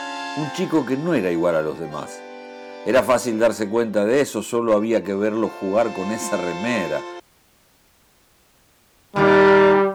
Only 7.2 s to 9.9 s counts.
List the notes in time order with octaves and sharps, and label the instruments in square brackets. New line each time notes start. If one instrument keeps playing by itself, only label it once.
[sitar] D#2 A#2 [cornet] G3